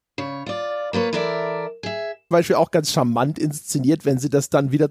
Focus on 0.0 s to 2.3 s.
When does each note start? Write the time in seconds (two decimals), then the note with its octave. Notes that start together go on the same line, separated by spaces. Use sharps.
0.18 C#3 C#5
0.46 F4 D5
0.93 A#3 F4 B4 C#5
1.13 E3 A4 A#4 D5 E5
1.83 G#4 E5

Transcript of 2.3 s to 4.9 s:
Beispiel auch ganz charmant inszeniert, wenn sie das dann wieder